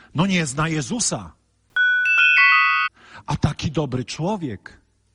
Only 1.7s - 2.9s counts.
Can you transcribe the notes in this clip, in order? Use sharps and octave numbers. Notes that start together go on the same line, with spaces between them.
F#6
E7
F6 F#6 D#7 E7 G7
C#6 B6 C#7
D#6